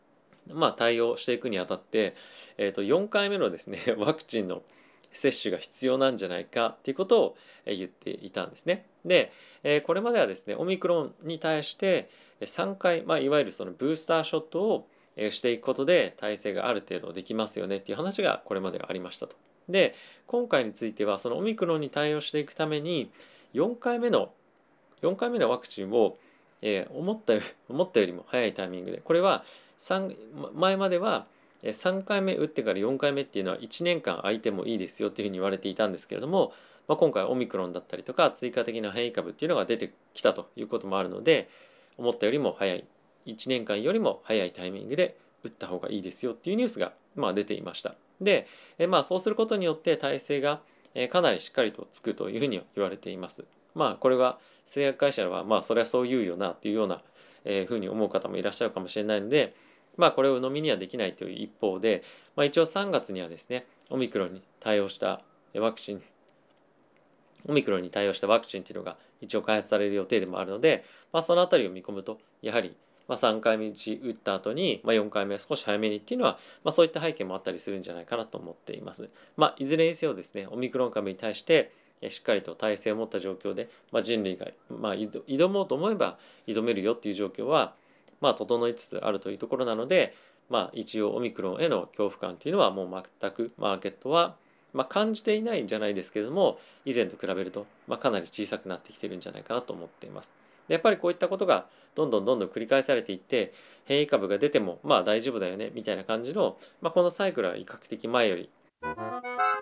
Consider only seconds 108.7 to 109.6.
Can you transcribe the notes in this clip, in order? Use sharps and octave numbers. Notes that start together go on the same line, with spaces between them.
D#2 B4
A2 F4
B3
B3 F#5
G#4 C5 F#5 E6